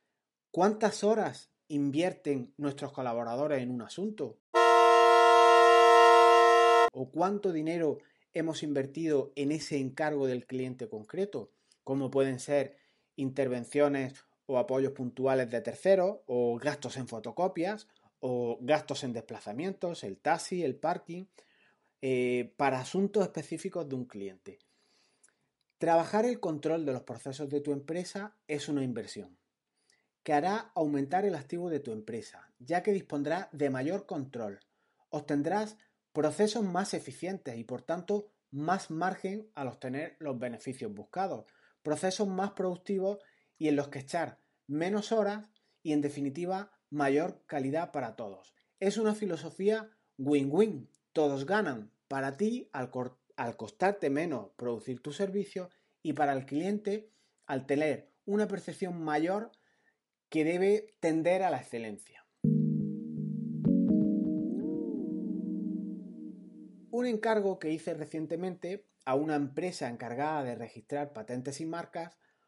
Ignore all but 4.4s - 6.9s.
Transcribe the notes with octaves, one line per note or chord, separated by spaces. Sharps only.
F4 A#4 E5 A#5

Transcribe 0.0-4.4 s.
¿Cuántas horas invierten nuestros colaboradores en un asunto?